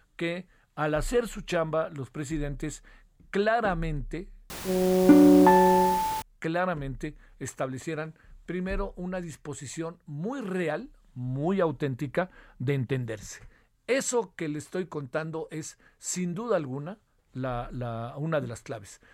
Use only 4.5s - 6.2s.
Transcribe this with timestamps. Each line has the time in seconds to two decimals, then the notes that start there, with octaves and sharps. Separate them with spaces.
4.67 F#3
5.09 D4
5.47 A5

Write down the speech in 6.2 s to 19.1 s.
claramente establecieran primero una disposición muy real, muy auténtica de entenderse. Eso que le estoy contando es, sin duda alguna, la, una de las claves.